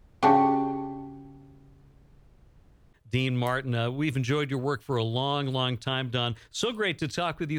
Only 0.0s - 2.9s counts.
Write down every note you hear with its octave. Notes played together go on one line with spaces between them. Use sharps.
C#3 D4 F#4 G4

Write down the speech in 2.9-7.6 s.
Dean Martin. Uh, we've enjoyed your work for a long, long time, Don. So great to talk with you.